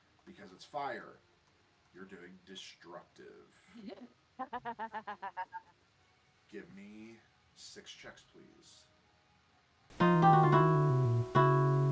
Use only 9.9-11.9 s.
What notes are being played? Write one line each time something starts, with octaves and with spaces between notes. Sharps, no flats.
F3 D#4 F4
E3
G4
D#3 F#4
D3 F4
E4 F#4
D#3
D3
C3
A#2
C#3 E4 F#4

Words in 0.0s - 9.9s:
Because it's fire, you're doing destructive. Give me six checks, please.